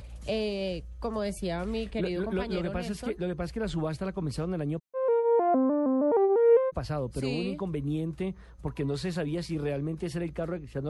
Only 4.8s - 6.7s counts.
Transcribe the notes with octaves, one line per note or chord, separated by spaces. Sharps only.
C5
A#4
A#4
F4
C4
D4
C4
D4
A#4
G4
G4
A#4
C5